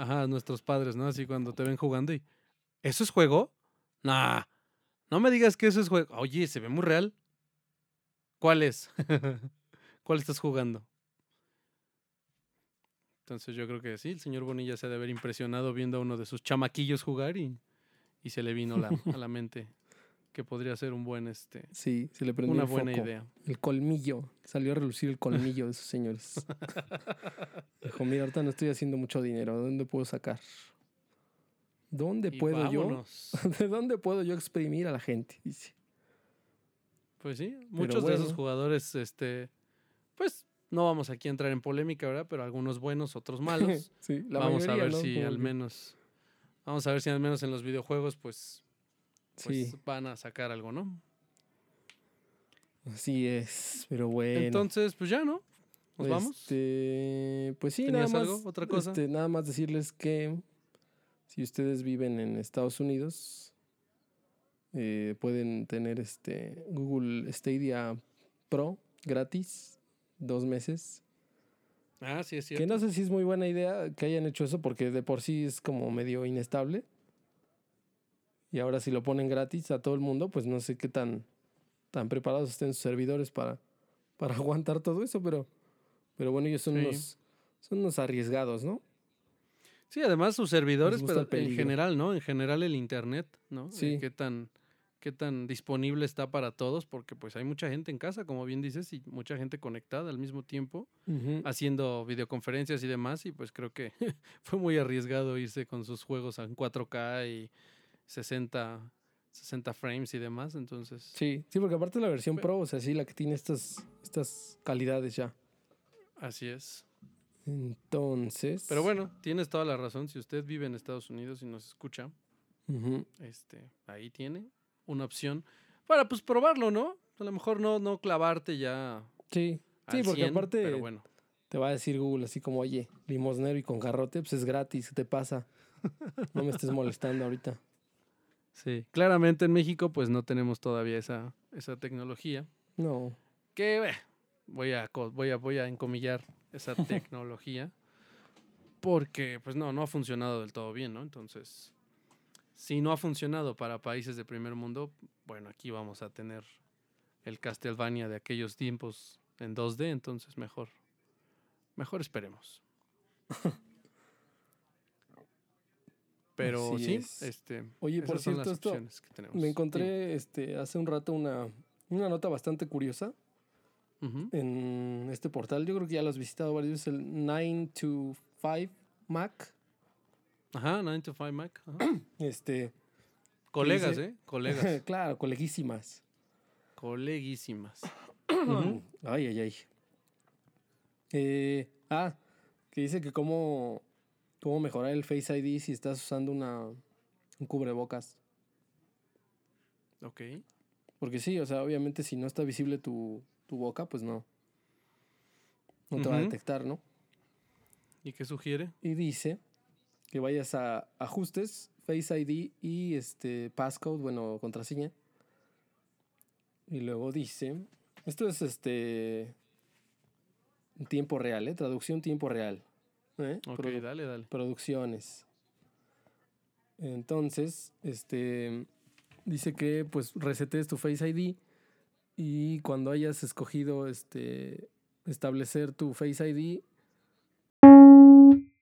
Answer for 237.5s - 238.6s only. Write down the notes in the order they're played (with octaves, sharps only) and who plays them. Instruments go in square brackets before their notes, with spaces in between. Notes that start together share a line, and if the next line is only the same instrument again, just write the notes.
[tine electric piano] C#4